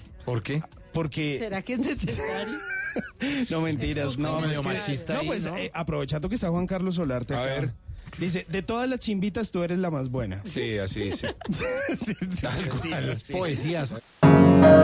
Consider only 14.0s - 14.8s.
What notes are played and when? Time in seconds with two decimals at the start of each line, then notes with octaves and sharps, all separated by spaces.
14.23 F#2 C#3 F3 A#3 C#4
14.62 D#3 D#4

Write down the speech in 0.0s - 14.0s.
¿Por qué? Porque... ¿Será que es necesario? No mentiras, no, medio es que- machista no, pues ¿no? eh, aprovechando que está Juan Carlos Solarte A acá, ver. Dice, de todas las chimbitas tú eres la más buena. Sí, así dice. Tal cual. Poesías, ¿por